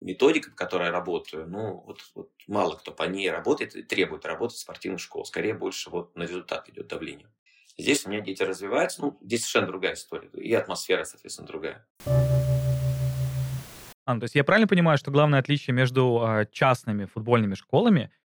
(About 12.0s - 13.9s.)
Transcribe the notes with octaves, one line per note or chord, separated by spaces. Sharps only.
D2 C3 D5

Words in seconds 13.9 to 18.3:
А, ну, то есть я правильно понимаю, что главное отличие между э, частными футбольными школами